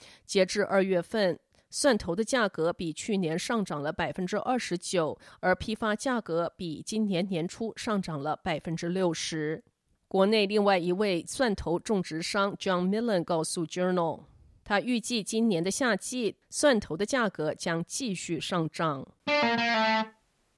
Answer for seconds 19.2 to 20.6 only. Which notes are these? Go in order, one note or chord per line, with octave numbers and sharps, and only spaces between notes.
D4
A#3
A#3
A3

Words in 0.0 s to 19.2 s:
截至二月份，蒜头的价格比去年上涨了百分之二十九，而批发价格比今年年初上涨了百分之六十。国内另外一位蒜头种植商 John Millen 告诉 Journal，他预计今年的夏季蒜头的价格将继续上涨。